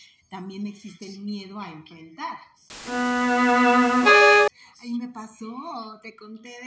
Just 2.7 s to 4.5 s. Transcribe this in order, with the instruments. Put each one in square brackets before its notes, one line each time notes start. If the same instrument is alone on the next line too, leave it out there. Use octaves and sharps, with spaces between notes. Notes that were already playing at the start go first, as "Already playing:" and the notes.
[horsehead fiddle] B3
[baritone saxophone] G#4 [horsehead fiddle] D5